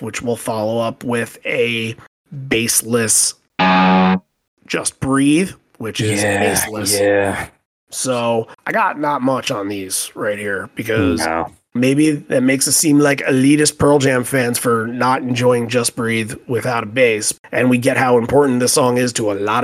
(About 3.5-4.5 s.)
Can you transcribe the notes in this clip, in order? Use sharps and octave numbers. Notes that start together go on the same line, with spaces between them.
F#2